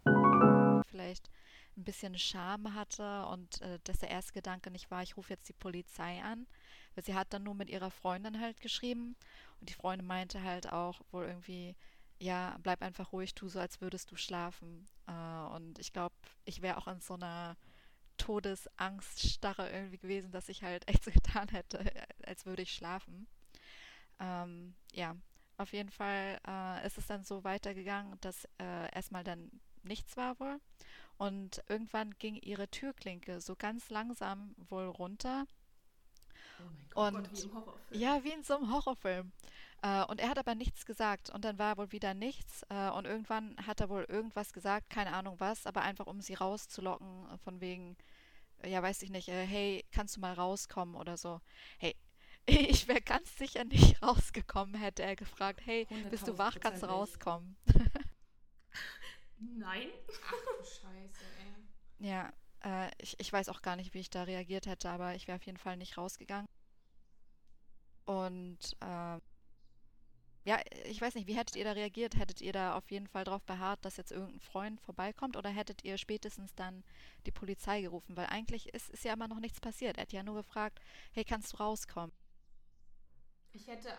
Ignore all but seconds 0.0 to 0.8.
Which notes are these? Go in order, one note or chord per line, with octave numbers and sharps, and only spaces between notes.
C#3 G#3 B3 F#6
B5
C#6
D6
C#3 G#3 B3 E6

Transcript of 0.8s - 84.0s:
vielleicht ein bisschen Scham hatte und äh, dass der erste Gedanke nicht war, ich rufe jetzt die Polizei an. Weil sie hat dann nur mit ihrer Freundin halt geschrieben und die Freundin meinte halt auch wohl irgendwie, ja, bleib einfach ruhig, tu so, als würdest du schlafen. Äh, und ich glaube, ich wäre auch in so einer Todesangststarre irgendwie gewesen, dass ich halt echt so getan hätte, als würde ich schlafen. Ähm, ja, auf jeden Fall äh, ist es dann so weitergegangen, dass äh, erstmal dann nichts war wohl. Und irgendwann ging ihre Türklinke so ganz langsam wohl runter. Oh mein Gott, und, wie im Horrorfilm. Ja, wie in so einem Horrorfilm. Äh, und er hat aber nichts gesagt. Und dann war wohl wieder nichts. Äh, und irgendwann hat er wohl irgendwas gesagt, keine Ahnung was, aber einfach um sie rauszulocken, von wegen, ja, weiß ich nicht, äh, hey, kannst du mal rauskommen oder so. Hey, ich wäre ganz sicher nicht rausgekommen, hätte er gefragt, hey, bist du wach, kannst du rauskommen. Nein. Ach du Scheiße, ey. Ja, äh, ich, ich weiß auch gar nicht, wie ich da reagiert hätte, aber ich wäre auf jeden Fall nicht rausgegangen. Und äh, ja, ich weiß nicht, wie hättet ihr da reagiert? Hättet ihr da auf jeden Fall darauf beharrt, dass jetzt irgendein Freund vorbeikommt oder hättet ihr spätestens dann die Polizei gerufen? Weil eigentlich ist, ist ja immer noch nichts passiert. Er hat ja nur gefragt, hey, kannst du rauskommen? Ich hätte